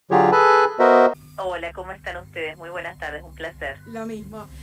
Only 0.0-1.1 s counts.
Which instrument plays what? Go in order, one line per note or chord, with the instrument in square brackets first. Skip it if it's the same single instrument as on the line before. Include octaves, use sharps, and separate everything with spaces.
[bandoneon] D3 F#3 F4 G4 G#4 C#5
G#4 A4 B4 G#5 A5 B5
B3 F#4 A#4 C5 D#5 E5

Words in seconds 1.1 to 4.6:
Hola, ¿cómo están ustedes? Muy buenas tardes, un placer. Lo mismo.